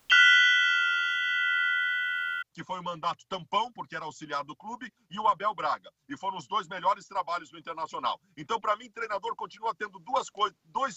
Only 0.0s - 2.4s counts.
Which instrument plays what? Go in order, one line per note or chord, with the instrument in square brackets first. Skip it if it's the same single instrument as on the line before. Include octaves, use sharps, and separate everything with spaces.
[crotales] F6 F#6 B6 E7 F7 G7